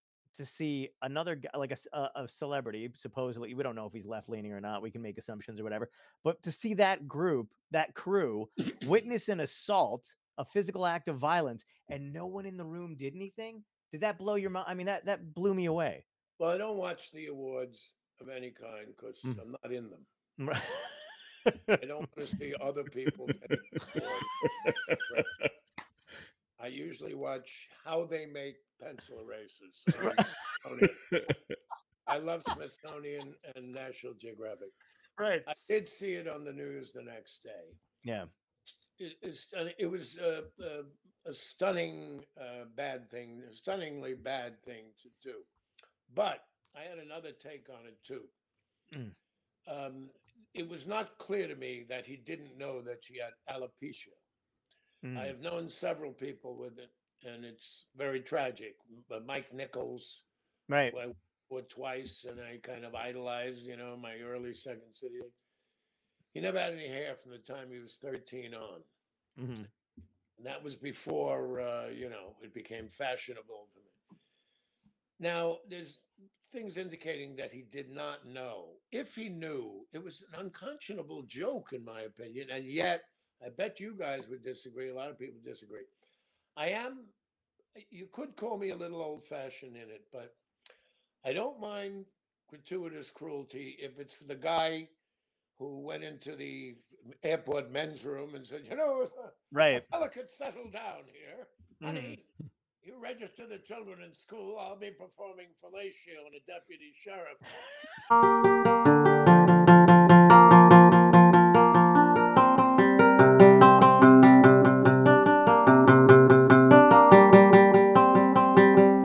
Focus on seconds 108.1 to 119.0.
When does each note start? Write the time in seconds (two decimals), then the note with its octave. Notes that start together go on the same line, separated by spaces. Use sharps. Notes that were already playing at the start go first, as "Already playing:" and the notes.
Already playing: A#3
108.23 G4
108.44 G4
108.65 A#3
108.85 D3
109.05 G4
109.26 F3
109.48 F3
109.67 F3
109.88 F3
110.09 F3
110.30 A#3
110.51 F3
110.71 F3
110.92 F3
111.13 F3
111.33 F3
111.54 A#3
111.74 F3
111.95 D4
112.16 A#4
112.36 C4
112.58 C4
112.78 G3
112.99 A#4
113.19 C3
113.40 G3
113.61 C4
113.81 C4
114.02 C3
114.23 G3
114.44 C3
114.65 C3
114.85 C3
115.06 D4
115.26 D4
115.47 A#3
115.67 C3
115.88 C3
116.09 C3
116.30 C3
116.50 C3
116.71 D4
116.91 A#3
117.12 G3
117.33 G3
117.53 G3
117.74 G3
117.95 C4
118.15 G3
118.36 C4
118.57 G3
118.77 G3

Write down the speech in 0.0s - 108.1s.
to see another guy like a celebrity supposedly we don't know if he's left leaning or not we can make assumptions or whatever but to see that group that crew witness an assault a physical act of violence and no one in the room did anything did that blow your mind i mean that that blew me away Well, I don't watch the awards of any kind because Mm. I'm not in them. I don't want to see other people. I usually watch how they make pencil erasers. I love Smithsonian and National Geographic. right I did see it on the news the next day. yeah It, it's, it was a, a, a stunning uh, bad thing, a stunningly bad thing to do. But I had another take on it too. Mm. Um, it was not clear to me that he didn't know that she had alopecia. Mm, I have known several people with it, and it's very tragic. But Mike Nichols, right who I twice, and I kind of idolized, you know, my early Second City. He never had any hair from the time he was 13 on. mhm, And that was before, uh, you know, it became fashionable to me. Now, there's things indicating that he did not know. If he knew, it was an unconscionable joke, in my opinion. And yet, I bet you guys would disagree. A lot of people disagree. I am, you could call me a little old fashioned in it, but I don't mind gratuitous cruelty if it's for the guy who went into the airport men's room and said, you know, a right fella could settle down here. mhm, Honey, you register the children in school. I'll be performing fellatio and a deputy sheriff.